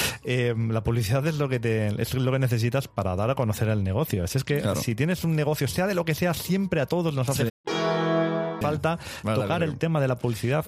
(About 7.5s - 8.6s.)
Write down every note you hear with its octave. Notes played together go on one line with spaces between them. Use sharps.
E3 G#3 B3 E4 F#4 G#4 A#4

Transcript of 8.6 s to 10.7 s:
falta Vale, tocar el tema de la publicidad.